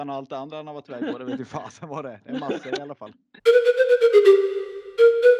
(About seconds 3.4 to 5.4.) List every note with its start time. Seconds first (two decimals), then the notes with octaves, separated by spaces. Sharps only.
3.46 A#4
3.53 B4
3.65 B4
3.77 C5
3.89 B4
4.01 A#4
4.13 G#4
4.25 G4
4.98 A#4
5.23 B4